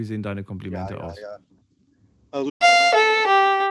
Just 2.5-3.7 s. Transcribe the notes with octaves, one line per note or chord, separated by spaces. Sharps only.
F5
A4
G4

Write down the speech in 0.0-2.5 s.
sehen deine Komplimente ja, aus? ja, ja. Also